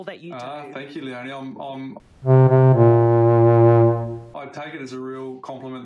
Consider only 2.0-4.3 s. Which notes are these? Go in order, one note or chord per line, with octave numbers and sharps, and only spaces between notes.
C3
C3
A#2